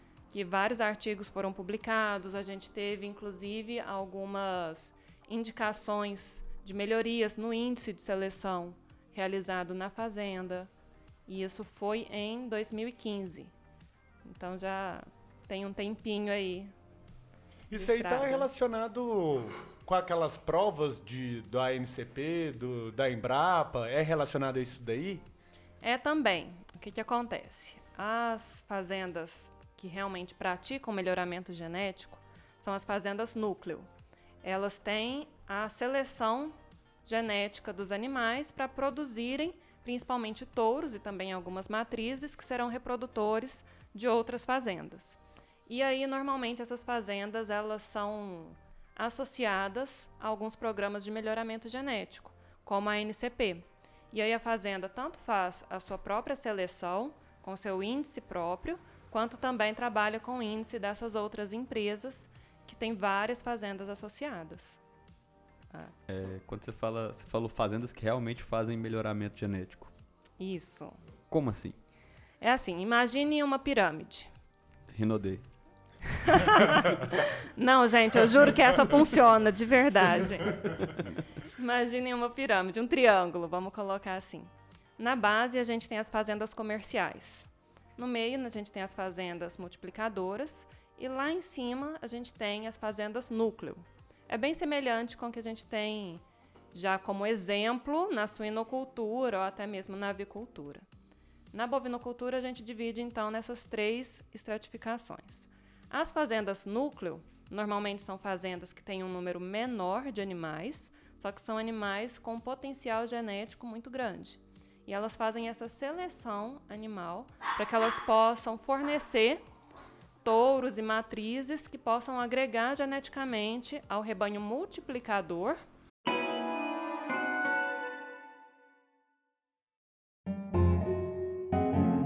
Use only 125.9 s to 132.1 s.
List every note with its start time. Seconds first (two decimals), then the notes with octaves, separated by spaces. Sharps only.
126.07 A#3 C#4 D#4 E4 F#4 B4 G#5 B5
126.42 D4 D#4
127.10 C4 F#4 F#5
127.45 C#4 B4 A5
130.26 G3
130.54 F2 C3 G#3 F4 C5 A5
130.81 F#4 D#5
131.52 C4 G#4 B4 D#5 F#5
131.73 C#3 F3 A3 C4 C#4